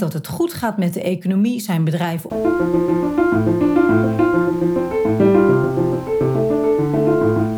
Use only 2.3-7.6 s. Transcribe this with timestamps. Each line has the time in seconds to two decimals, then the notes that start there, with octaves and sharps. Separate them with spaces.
2.31 A3
2.45 F4
2.60 F3
2.74 F3
2.88 F3
3.03 D4
3.18 F4
3.32 A2
3.46 F3
3.61 D4
3.76 F4
3.89 A2
4.04 C4
4.19 F4
4.34 F3
4.47 F3
4.61 F3
4.76 C4
4.91 A4
5.05 A2
5.20 G3
5.34 F4
5.48 C3
5.63 C3
5.77 F3
5.92 C4
6.07 A4
6.21 C3
6.35 A3
6.50 D4
6.64 A4
6.78 D3
6.93 A3
7.07 F4
7.21 A2
7.36 A2